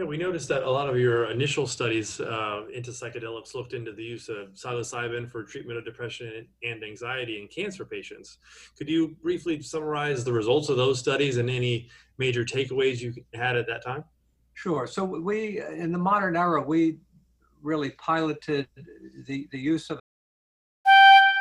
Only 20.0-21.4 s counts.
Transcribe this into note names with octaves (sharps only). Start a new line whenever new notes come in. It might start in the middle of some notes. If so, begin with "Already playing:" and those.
G5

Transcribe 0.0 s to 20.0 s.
we noticed that a lot of your initial studies uh, into psychedelics looked into the use of psilocybin for treatment of depression and anxiety in cancer patients. Could you briefly summarize the results of those studies and any major takeaways you had at that time? Sure. So we, in the modern era, we really piloted the, the use of